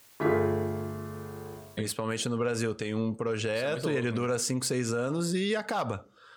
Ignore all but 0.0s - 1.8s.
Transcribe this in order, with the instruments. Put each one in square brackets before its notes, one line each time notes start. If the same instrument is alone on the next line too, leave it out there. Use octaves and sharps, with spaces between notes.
[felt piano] G1 A3 F4 G#4 B6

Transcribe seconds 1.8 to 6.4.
Principalmente no Brasil. Tem um projeto é e muito ele dura 5, 6 anos e acaba.